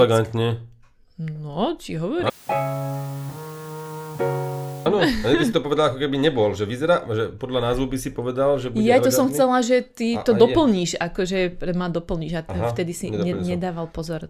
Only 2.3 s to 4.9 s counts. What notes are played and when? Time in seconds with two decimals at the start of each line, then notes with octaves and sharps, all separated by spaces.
2.49 C#3 G#4 C#5 E5 G#5
3.34 D#3
4.19 C#3 C#4 F#4 A#4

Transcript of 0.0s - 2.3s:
elegantne. No, či hovorím?